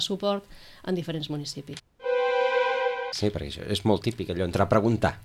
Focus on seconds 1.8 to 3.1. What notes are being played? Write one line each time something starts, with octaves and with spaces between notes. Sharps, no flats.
B4 C5 G5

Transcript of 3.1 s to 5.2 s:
Sí, perquè això és molt típic, allò, entrar a preguntar.